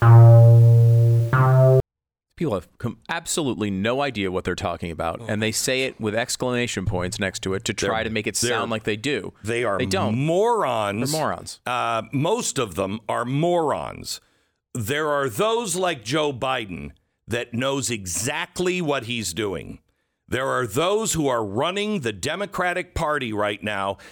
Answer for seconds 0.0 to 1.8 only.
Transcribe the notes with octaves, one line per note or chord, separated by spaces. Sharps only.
A#2
C3